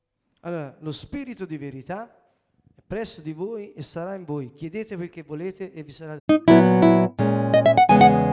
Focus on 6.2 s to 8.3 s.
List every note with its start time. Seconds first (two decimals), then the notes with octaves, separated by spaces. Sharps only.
6.29 D#4
6.48 A#2 F#3 B3 E4
6.82 E4
7.19 A#2 G#3 C#4
7.54 D#5
7.66 E5
7.77 F#5
7.89 E2 C#3 G#3 B3 G#5
8.01 F#5